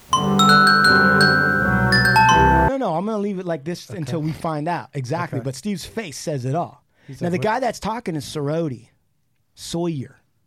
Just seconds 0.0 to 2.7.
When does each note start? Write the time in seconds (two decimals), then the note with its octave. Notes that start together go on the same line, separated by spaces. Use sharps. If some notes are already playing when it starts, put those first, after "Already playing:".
0.13 E2 D3 G3 C4 C6
0.39 E6
0.49 F#6
0.67 G6
0.84 F#2 D3 G3 C4 F#6
1.21 G6
1.57 C2 B2 F#3
1.92 A6
2.05 G6
2.16 A5
2.28 C2 C3 E3 C6